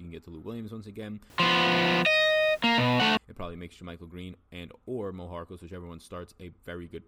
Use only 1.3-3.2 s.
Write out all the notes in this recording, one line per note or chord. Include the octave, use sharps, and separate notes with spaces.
F3 B3
D#5
A#3
B2
A3 F#5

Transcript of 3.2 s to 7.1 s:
It probably makes JaMychal Green and or Mo Harkless, whichever one starts, a very good